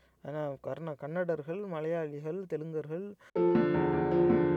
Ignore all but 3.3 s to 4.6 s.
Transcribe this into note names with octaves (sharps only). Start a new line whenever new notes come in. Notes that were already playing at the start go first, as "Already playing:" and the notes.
F3 A4
D3
E2
E2
F3
D3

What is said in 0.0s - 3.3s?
ஏன்னா கர்ண கன்னடர்கள் மலையாளிகள் தெலுங்கர்கள்